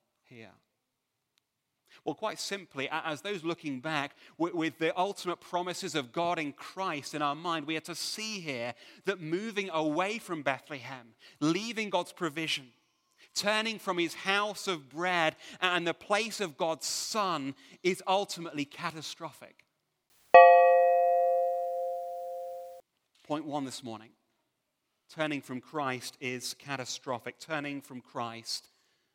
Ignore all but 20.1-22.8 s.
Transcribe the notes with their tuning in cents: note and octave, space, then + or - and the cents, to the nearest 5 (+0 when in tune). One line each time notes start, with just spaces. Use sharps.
C5 +0 F5 +0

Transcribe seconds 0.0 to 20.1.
here? Well, quite simply, as those looking back with the ultimate promises of God in Christ in our mind, we are to see here that moving away from Bethlehem, leaving God's provision, turning from his house of bread and the place of God's Son is ultimately catastrophic.